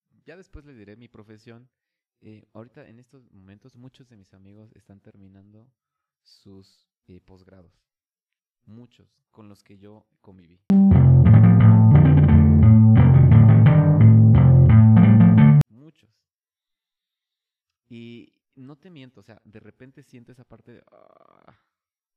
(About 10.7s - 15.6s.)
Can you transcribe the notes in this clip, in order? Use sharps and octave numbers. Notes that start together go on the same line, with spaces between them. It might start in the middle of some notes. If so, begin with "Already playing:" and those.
Already playing: G3
F2 C3
A2 F3
D#3
F3
A2
F2 D3 F3
C4
C4
G3
F2 D3 A3
A2
F2 C3 A#3
D#3
A2 D3
D#3
G2 D3 D#3
A2
F2 C3
A2
F3
A2 G3
F3
D3 A3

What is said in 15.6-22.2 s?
Muchos. Y no te miento, o sea, de repente siento esa parte de... "Ah,